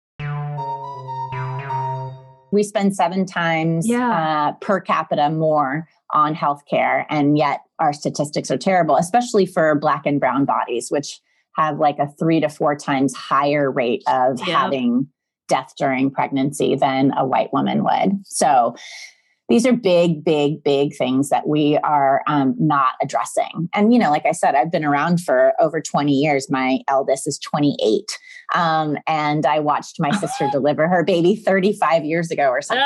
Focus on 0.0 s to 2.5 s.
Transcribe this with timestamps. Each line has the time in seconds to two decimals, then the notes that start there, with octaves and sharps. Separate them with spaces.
0.19 D3
0.57 C#3 A#5
0.83 B5
0.94 C3
1.07 A#5
1.32 C3 B5
1.59 C#3
1.69 C3 A#5